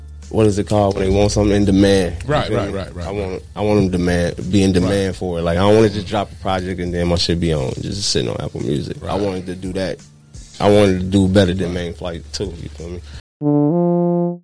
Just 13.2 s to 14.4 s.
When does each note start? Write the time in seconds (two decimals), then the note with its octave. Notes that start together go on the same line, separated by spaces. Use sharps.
13.42 D3
13.71 F3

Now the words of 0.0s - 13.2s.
What is it called when they want something in demand? Right, right, right, right, I want I want them demand be in demand Right. for it. Like I don't want to just drop a project and then my shit be on just sitting on Apple Music. I wanted to do that. I wanted to do better than Main Flight too. You feel me?